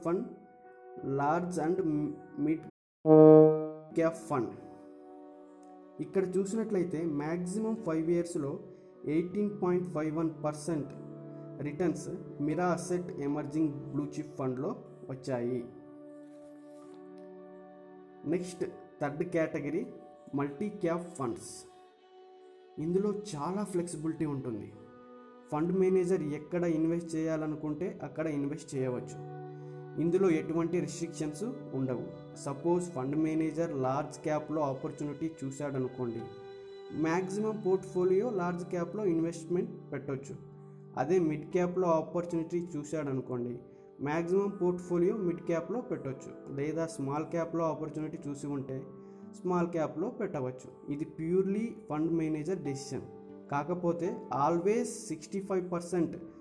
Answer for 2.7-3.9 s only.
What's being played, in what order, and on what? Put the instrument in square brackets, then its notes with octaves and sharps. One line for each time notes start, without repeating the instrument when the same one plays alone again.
[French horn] D#3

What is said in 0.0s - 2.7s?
fund large and mid